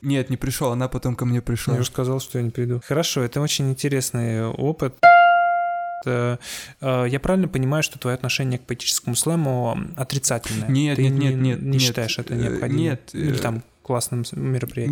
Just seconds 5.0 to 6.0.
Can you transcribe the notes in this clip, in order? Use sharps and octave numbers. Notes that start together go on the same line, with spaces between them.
F5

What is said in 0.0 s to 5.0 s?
Нет, не пришел, она потом ко мне пришла. Я уже сказал, что я не приду. Хорошо, это очень интересный опыт.